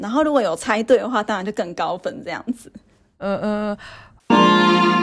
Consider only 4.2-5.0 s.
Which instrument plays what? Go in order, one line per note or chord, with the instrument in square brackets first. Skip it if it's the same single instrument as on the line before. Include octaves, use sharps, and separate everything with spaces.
[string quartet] F3 F4 [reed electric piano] G#3 D4 [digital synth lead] A#3